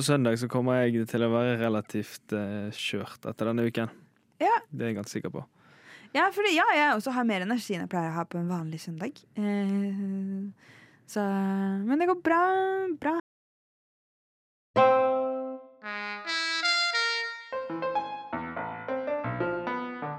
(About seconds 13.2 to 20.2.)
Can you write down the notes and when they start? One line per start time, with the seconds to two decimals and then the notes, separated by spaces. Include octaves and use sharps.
14.76 C4 C5 E5
15.84 G#3
16.26 E4
16.63 F5
16.93 A#4
17.52 C5
17.69 E3
17.82 C5
17.95 G#5
18.33 E2
18.56 A1
18.88 C4
19.07 D4
19.24 B1
19.40 F3
19.67 B3
20.02 D3